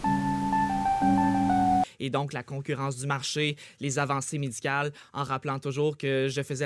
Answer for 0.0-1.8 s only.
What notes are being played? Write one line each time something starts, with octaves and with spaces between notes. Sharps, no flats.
C#3 G3 C#4 A5
A5
G5
G5
A2 G3 C#4 G5
A5
G5
F#5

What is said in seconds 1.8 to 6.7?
et donc la concurrence du marché, les avancées médicales, en rappelant toujours que je faisais